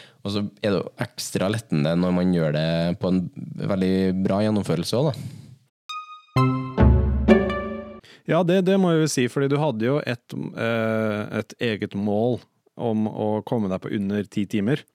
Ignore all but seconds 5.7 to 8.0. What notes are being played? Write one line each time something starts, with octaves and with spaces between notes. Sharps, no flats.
D#6
C3 C6 E6
C#2 F#2 B2 F#3 A3
G3 A3 F#4 C#5 D5
D5